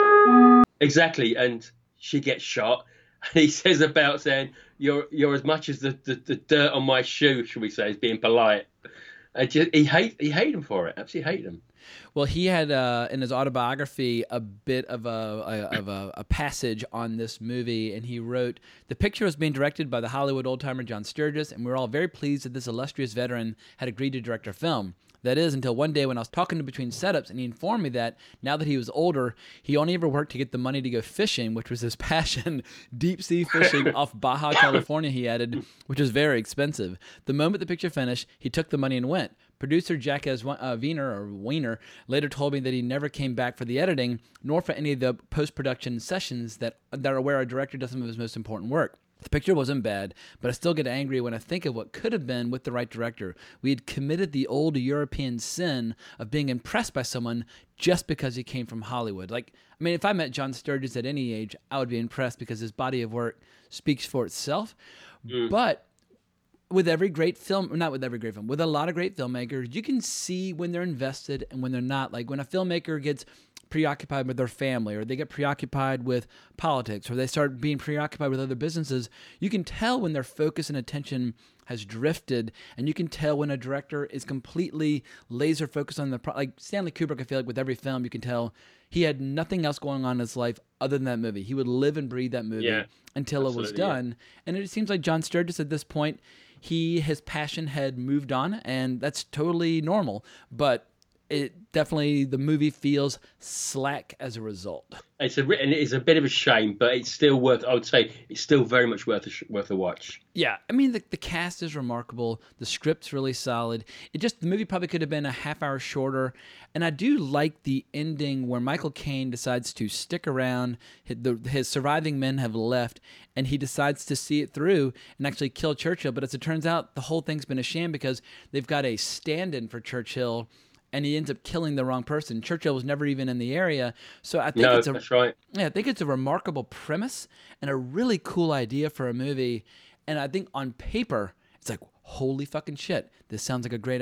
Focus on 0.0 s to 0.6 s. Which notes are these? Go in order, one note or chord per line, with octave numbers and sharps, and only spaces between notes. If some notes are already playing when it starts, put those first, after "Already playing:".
Already playing: G#4
B3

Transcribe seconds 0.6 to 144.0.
Exactly, and she gets shot. And he says about saying, "You're you're as much as the, the, the dirt on my shoe," should we say, is being polite. Just, he hate he hate him for it. Absolutely hate him. Well, he had uh, in his autobiography a bit of a, a of a, a passage on this movie, and he wrote, "The picture was being directed by the Hollywood old timer John Sturges, and we were all very pleased that this illustrious veteran had agreed to direct our film." That is until one day when I was talking to him between setups, and he informed me that now that he was older, he only ever worked to get the money to go fishing, which was his passion, deep sea fishing off Baja California. He added, which was very expensive. The moment the picture finished, he took the money and went. Producer Jack S. uh, Wiener or Wiener later told me that he never came back for the editing, nor for any of the post production sessions that that are where a director does some of his most important work. The picture wasn't bad, but I still get angry when I think of what could have been with the right director. We had committed the old European sin of being impressed by someone just because he came from Hollywood. Like, I mean, if I met John Sturges at any age, I would be impressed because his body of work speaks for itself. Mm. But with every great film, not with every great film, with a lot of great filmmakers, you can see when they're invested and when they're not. Like when a filmmaker gets preoccupied with their family or they get preoccupied with politics or they start being preoccupied with other businesses, you can tell when their focus and attention has drifted and you can tell when a director is completely laser focused on the pro- like Stanley Kubrick I feel like with every film you can tell he had nothing else going on in his life other than that movie. He would live and breathe that movie Yeah, until it was absolutely, yeah. done. And it seems like John Sturges at this point, he his passion had moved on, and that's totally normal. But it definitely the movie feels slack as a result. It's a and it's a bit of a shame, but it's still worth. I would say it's still very much worth a sh- worth a watch. Yeah, I mean the the cast is remarkable. The script's really solid. It just the movie probably could have been a half hour shorter, and I do like the ending where Michael Caine decides to stick around. His, the, his surviving men have left, and he decides to see it through and actually kill Churchill. But as it turns out, the whole thing's been a sham because they've got a stand-in for Churchill. And he ends up killing the wrong person. Churchill was never even in the area, so I think No, it's a right. yeah, I think it's a remarkable premise and a really cool idea for a movie. And I think on paper, it's like, holy fucking shit, this sounds like a great